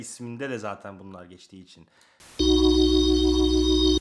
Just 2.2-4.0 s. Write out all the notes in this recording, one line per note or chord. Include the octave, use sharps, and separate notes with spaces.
B1 D#4 F#4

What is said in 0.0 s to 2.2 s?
isminde de zaten bunlar geçtiği için.